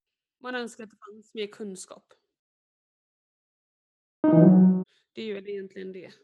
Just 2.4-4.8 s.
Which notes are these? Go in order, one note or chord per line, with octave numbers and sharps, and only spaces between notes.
D#4
E3
F#3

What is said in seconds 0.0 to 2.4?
Man önskar att det fanns mer kunskap.